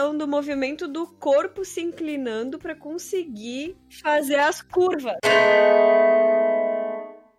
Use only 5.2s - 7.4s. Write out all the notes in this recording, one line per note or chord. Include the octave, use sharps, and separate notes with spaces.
G#3 A3 B3 D#4